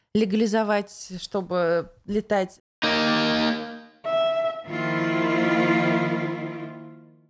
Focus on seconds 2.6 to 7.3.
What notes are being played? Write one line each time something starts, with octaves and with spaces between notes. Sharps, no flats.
A#3 D#4
E5
D#3 F3 A#3 E4 F4